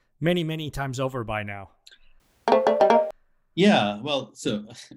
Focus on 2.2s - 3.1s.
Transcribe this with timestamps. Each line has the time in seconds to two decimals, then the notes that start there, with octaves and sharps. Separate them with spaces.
2.48 A#3
2.52 A3 C5
2.67 A3 D5
2.80 G3 D#5
2.90 A#3
2.94 D#5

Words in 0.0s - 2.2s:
many, many times over by now.